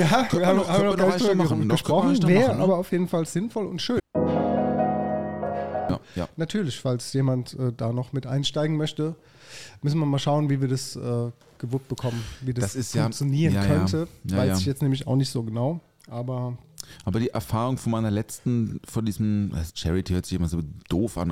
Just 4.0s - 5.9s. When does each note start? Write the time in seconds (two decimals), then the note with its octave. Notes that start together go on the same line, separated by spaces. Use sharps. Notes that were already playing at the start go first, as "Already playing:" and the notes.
4.15 F2 D#3 G#3 B3 B4 D#5
4.36 C#5 F5
4.57 D#5 F#5
4.78 D#5 F#5
5.42 C#5 F5
5.73 D#5 F#5